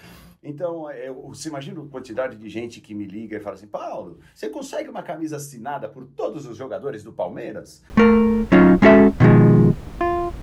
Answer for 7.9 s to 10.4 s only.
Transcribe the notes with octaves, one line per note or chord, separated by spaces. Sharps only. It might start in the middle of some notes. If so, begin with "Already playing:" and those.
A3 A#4
F#3 C#4 D#4 F4
G#3 C#4 F#4 A4 E5
B2 D#3 F3 G#3
F4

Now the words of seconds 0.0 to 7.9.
Então, é, eu, você imagina a quantidade de gente que me liga e fala assim, Paulo, você consegue uma camisa assinada por todos os jogadores do Palmeiras?